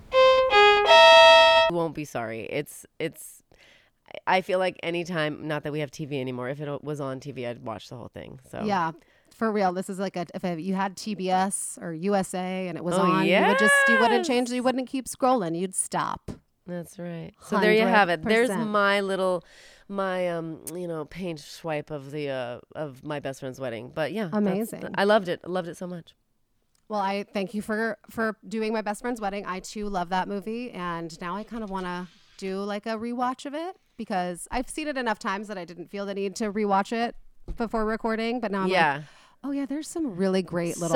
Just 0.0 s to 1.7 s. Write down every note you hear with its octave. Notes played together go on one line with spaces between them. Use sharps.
C5
G#4
E5 A#5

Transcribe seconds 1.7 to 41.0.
won't be sorry. It's it's I feel like anytime not that we have TV anymore, if it was on TV, I'd watch the whole thing. So Yeah. For real, this is like a if you had TBS or USA and it was Oh, on, you would just you wouldn't change, you wouldn't keep scrolling, you'd stop. That's right. So there you have it. There's my little my um you know paint swipe of the uh of my best friend's wedding. But yeah, Amazing. I loved it. I loved it so much. Well, I thank you for for doing my best friend's wedding. I too love that movie, and now I kind of want to do like a rewatch of it because I've seen it enough times that I didn't feel the need to rewatch it before recording. But now I'm yeah, like, oh yeah, there's some really great little